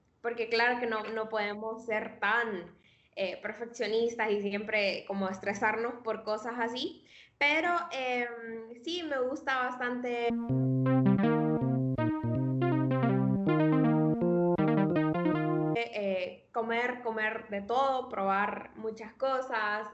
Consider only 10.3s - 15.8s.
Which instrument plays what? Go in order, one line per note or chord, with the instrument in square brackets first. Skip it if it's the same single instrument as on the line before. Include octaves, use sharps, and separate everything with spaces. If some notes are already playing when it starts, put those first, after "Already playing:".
Already playing: [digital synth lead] A#3
[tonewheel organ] C3
[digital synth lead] C4
G3
G3
[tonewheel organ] D#3 [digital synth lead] A#3
[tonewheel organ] C3
[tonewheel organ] A#2 [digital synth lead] D#4
[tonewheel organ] A#2
C3
[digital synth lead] F4
D#4
C4
A#3
G3
[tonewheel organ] D#3 [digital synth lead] F4
[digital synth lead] D#4
C4
A#3
[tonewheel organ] F3
[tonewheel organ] D#3 [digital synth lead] G3
[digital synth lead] A#3
G3
[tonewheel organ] F3
[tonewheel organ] D#3 [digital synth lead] D#4
[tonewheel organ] F3 [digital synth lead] F4
[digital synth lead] D#4
[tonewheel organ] D#3 [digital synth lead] F4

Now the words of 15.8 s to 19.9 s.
eh, comer, comer de todo, probar muchas cosas.